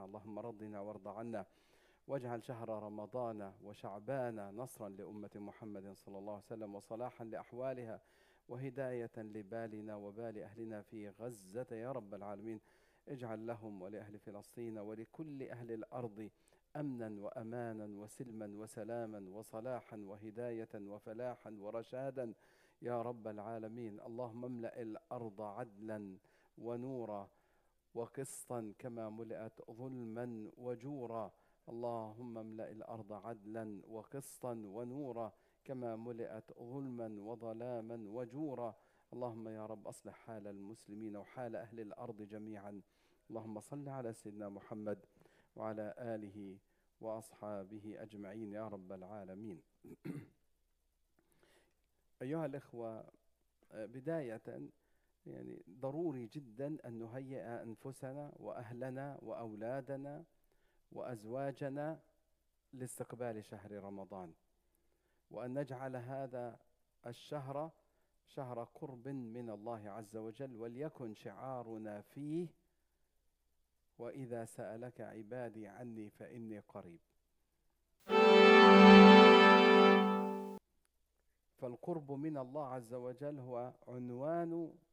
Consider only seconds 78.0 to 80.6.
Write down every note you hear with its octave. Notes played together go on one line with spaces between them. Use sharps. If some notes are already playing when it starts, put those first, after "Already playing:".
G3 A3 B3 G4 A4